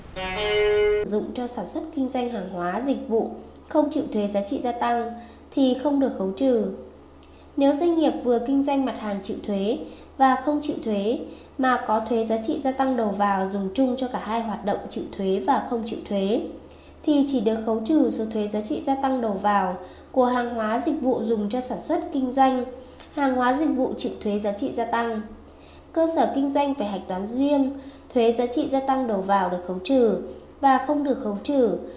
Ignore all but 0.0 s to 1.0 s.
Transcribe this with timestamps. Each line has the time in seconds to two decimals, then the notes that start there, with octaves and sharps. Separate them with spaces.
0.16 F#3
0.36 G#3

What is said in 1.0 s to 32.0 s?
dụng cho sản xuất kinh doanh hàng hóa dịch vụ không chịu thuế giá trị gia tăng thì không được khấu trừ. Nếu doanh nghiệp vừa kinh doanh mặt hàng chịu thuế và không chịu thuế mà có thuế giá trị gia tăng đầu vào dùng chung cho cả hai hoạt động chịu thuế và không chịu thuế thì chỉ được khấu trừ số thuế giá trị gia tăng đầu vào của hàng hóa dịch vụ dùng cho sản xuất kinh doanh, hàng hóa dịch vụ chịu thuế giá trị gia tăng. Cơ sở kinh doanh phải hạch toán riêng, thuế giá trị gia tăng đầu vào được khấu trừ và không được khấu trừ.